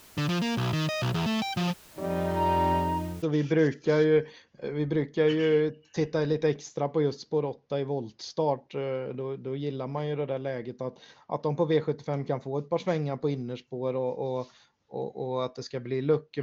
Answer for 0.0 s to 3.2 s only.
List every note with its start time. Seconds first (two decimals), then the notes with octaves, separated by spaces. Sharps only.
0.18 D3
0.29 F3
0.42 A#3
0.57 B1
0.73 D#3
0.89 D#5
1.02 B1
1.14 E2
1.26 A3
1.42 G5
1.57 F3
1.99 F2 G3 D#4
2.35 A#5